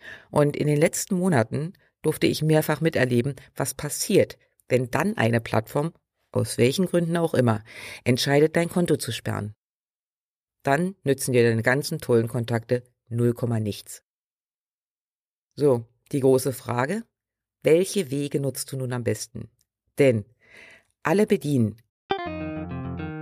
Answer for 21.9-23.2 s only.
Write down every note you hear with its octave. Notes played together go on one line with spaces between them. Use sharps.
G4
F4
F2 D#4
D#3
F2
C3
F2
D#3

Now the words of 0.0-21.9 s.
Und in den letzten Monaten durfte ich mehrfach miterleben, was passiert, wenn dann eine Plattform, aus welchen Gründen auch immer, entscheidet, dein Konto zu sperren. Dann nützen dir deine ganzen tollen Kontakte 0, nichts. So, die große Frage, welche Wege nutzt du nun am besten? Denn alle bedienen